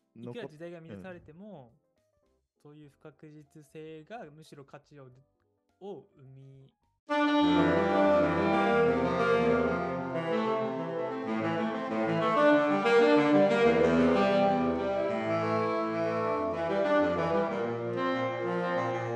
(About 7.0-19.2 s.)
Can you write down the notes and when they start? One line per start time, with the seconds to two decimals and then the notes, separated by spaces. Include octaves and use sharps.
7.09 D4
7.26 D4
7.41 F2
7.57 E3
7.74 G3
7.89 D4
8.06 F2
8.21 E3
8.37 G3
8.53 A#3
8.70 E2
8.85 C3
9.01 F3
9.18 A#3
9.33 E2
9.49 C3
9.65 F3
9.81 C3
9.97 C3
10.13 E3
10.29 A3
10.45 C3
10.61 C3
10.77 E3
10.92 A3
11.09 C4
11.25 A2
11.41 E3
11.57 A3
11.73 C4
11.89 A2
12.05 E3
12.21 A3
12.36 D4
12.53 D3
12.69 G3
12.84 A#3
13.01 D4
13.17 D3
13.33 G3
13.49 A#3
13.65 E2
13.81 E2
13.97 C3
14.13 G3
14.29 E2
14.45 E2
14.61 C3
14.77 G3
14.93 E4
15.09 A2
15.25 E3
15.41 A3
15.57 E4
15.73 A2
15.89 E3
16.05 A3
16.20 D4
16.36 F2
16.53 E3
16.69 G3
16.84 D4
17.00 F2
17.17 E3
17.33 G3
17.48 A#2
17.65 A#2
17.81 F3
17.96 C4
18.13 A#2
18.28 A#2
18.45 F3
18.60 C4
18.76 A#2
18.93 A#2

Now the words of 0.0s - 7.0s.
いくら時代が乱されても、そういう不確実性がむしろ価値をを生み